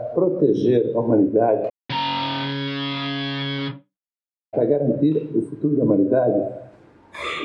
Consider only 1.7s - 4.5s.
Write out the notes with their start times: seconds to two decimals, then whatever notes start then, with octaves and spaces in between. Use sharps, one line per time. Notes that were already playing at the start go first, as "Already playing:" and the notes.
1.90 C#3 A#5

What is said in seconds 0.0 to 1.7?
proteger a humanidade,